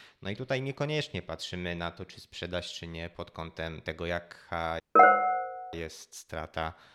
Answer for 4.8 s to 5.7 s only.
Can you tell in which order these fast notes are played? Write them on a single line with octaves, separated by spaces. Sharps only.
A#4 F#5 C5